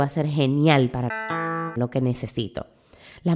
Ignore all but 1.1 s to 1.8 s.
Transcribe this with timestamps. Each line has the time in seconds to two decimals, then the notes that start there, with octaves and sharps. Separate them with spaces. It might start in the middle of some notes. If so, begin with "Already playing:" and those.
Already playing: A3
1.30 E3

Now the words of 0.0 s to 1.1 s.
a ser genial para